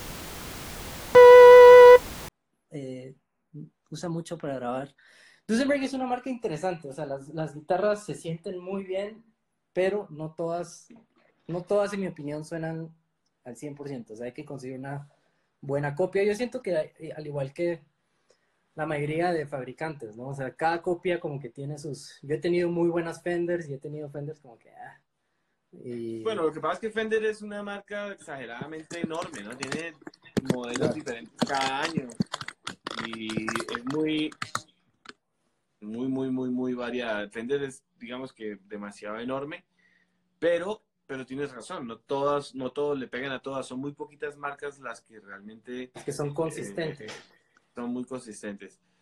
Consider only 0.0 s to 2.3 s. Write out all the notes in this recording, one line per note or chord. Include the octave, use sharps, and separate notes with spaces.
B4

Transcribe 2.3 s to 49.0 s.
eh, usa mucho para grabar. Duesenberg es una marca interesante, o sea, las, las guitarras se sienten muy bien, pero no todas, no todas, en mi opinión, suenan al 100%. O sea, hay que conseguir una buena copia. Yo siento que eh, al igual que la mayoría de fabricantes, ¿no? O sea, cada copia como que tiene sus... Yo he tenido muy buenas Fenders y he tenido Fenders como que... ah, y- Bueno, lo que pasa es que Fender es una marca exageradamente enorme, ¿no? Tiene modelos Claro. diferentes cada año. Y es muy, muy, muy, muy, muy variada. Fender es, digamos que, demasiado enorme, pero, pero tienes razón, no todas, no todos le pegan a todas, son muy poquitas marcas las que realmente que son consistentes. son muy consistentes.